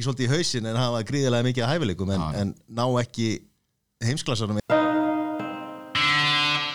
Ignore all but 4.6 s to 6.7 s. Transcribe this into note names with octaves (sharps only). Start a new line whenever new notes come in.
D#4 B4 F5
C4
D3